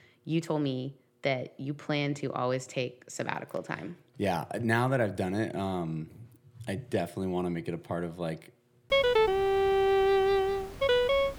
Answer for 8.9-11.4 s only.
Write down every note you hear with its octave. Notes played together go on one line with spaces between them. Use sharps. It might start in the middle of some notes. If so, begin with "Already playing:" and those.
C#5
B4
A4
G4
C#5
B4
C#5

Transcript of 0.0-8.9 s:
you told me that you plan to always take sabbatical time. yeah, now that I've done it, um, I definitely want to make it a part of like